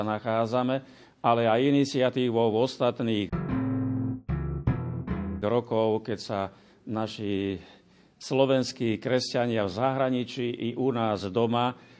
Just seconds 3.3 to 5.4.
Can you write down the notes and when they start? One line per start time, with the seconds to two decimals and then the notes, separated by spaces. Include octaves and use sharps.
3.33 F#1 E3
3.49 F1 A2 G#3 C4
4.28 C#2 E3
4.67 F2 B2 E3
5.07 E2 G2 G#3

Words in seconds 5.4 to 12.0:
rokov, keď sa naši slovenskí kresťania v zahraničí i u nás doma